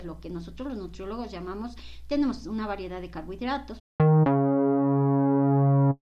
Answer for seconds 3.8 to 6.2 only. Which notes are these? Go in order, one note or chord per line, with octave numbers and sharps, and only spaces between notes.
D#3
C#3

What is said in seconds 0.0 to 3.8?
lo que nosotros los nutriólogos llamamos, tenemos una variedad de carbohidratos,